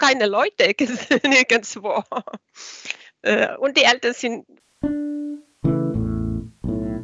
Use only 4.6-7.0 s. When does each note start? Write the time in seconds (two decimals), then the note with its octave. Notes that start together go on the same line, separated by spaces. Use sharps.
4.83 D4
5.64 C#3 E3 A3
5.94 A1 E2 A2
6.64 B1 A2